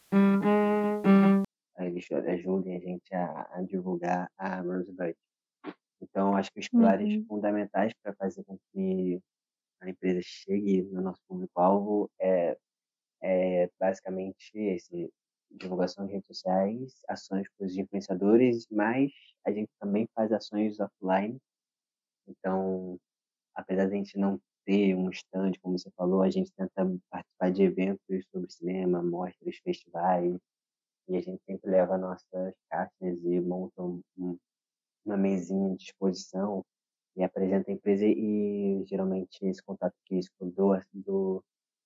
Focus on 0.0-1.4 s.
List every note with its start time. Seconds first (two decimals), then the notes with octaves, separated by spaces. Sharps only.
0.13 G3
0.44 G#3
1.05 G3